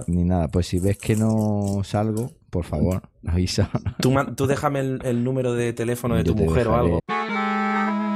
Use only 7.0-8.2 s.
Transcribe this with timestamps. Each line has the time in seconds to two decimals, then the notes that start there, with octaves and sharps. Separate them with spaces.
7.09 A3 F#4 G#4
7.29 G#3 A#4
7.35 G4 A4
7.75 D#4
7.87 E4